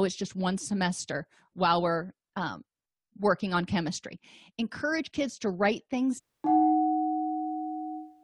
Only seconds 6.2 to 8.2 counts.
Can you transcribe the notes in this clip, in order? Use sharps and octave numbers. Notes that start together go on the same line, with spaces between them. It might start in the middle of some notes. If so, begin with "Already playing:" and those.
D#4 F#5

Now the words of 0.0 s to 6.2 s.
it's just one semester while we're um, working on chemistry. Encourage kids to write things